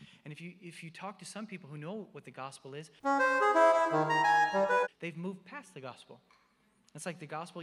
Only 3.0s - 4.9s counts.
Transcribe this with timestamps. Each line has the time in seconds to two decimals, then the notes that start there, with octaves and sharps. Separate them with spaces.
3.05 C#4
3.19 C5
3.41 G#4
3.55 E4
3.73 E4
3.92 D#3
4.09 A#5
4.24 G#5
4.53 G3
4.69 B4